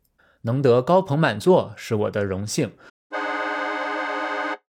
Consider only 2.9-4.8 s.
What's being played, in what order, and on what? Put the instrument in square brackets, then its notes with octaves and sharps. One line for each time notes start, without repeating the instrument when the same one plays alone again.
[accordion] D4 D#4 G#4 C5 F#5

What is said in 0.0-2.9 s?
能得高朋满座是我的荣幸。